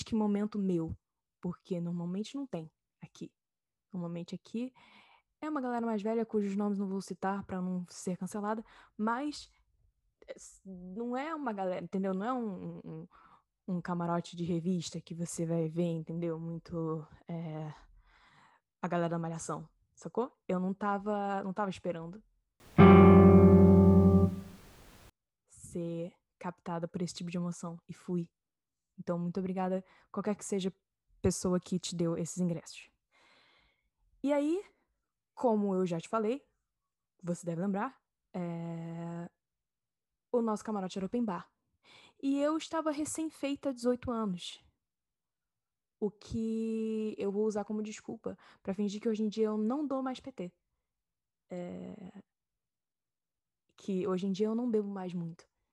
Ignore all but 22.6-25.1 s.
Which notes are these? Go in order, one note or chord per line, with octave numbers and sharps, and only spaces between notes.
F#2 F3 G3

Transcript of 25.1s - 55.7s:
ser captada por esse tipo de emoção e fui. Então, muito obrigada, qualquer que seja pessoa que te deu esses ingressos. E aí, como eu já te falei, você deve lembrar, é... o nosso camarote era open bar. E eu estava recém-feita 18 anos. O que eu vou usar como desculpa para fingir que hoje em dia eu não dou mais PT. É... Que hoje em dia eu não bebo mais muito.